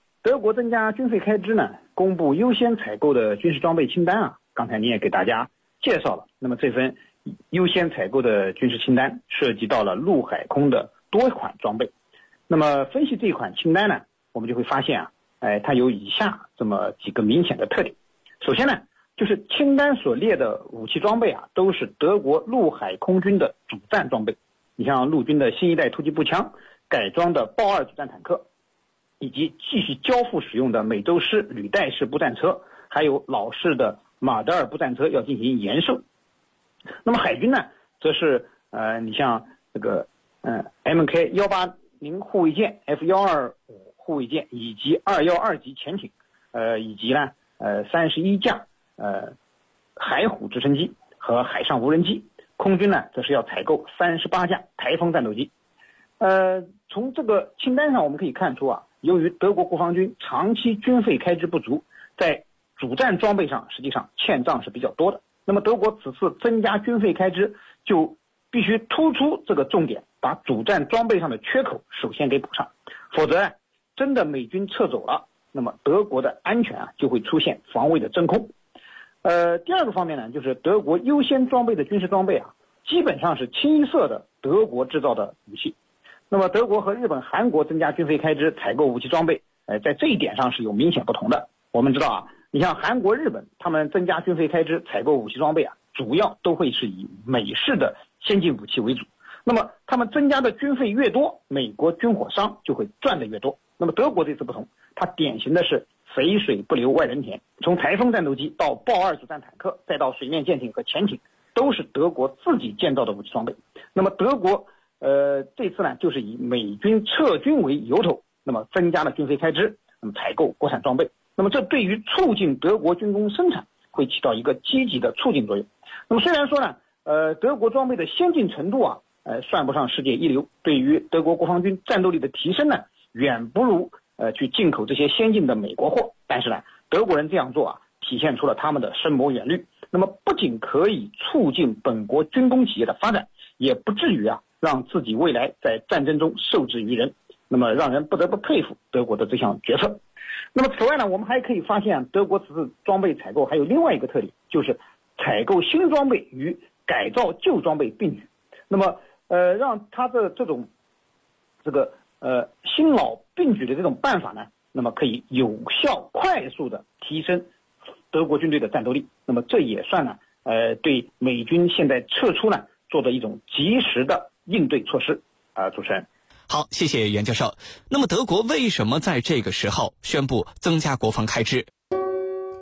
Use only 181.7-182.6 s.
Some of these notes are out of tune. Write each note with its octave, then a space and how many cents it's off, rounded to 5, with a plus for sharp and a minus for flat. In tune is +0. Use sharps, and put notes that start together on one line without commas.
F#4 +40 C#5 +0